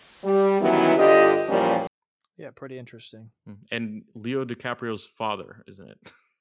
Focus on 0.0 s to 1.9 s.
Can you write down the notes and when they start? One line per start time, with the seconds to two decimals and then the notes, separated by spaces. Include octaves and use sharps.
0.24 G3
0.61 D#3 E3 F#3 B3 C#4 E4
0.97 G2 D3 F4 G4 D#5
1.48 E2 A#2 F3 G3 A#3 C#4